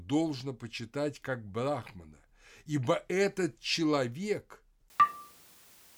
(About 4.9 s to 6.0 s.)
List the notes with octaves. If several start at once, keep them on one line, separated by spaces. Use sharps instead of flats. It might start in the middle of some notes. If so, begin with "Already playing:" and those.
D6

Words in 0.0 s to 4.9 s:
должно почитать как Брахмана, ибо этот человек,